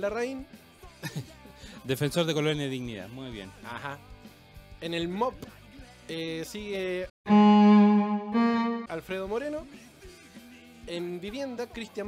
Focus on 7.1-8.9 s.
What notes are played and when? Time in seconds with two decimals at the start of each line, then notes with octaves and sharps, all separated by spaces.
7.27 G#3
8.33 A#3